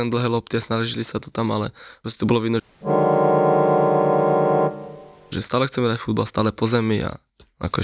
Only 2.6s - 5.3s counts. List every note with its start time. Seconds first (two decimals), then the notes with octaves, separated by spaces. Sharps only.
2.83 D3 D#3 F#3 G#3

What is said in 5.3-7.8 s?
že stále chceme hrať futbal, stále po zemi a ako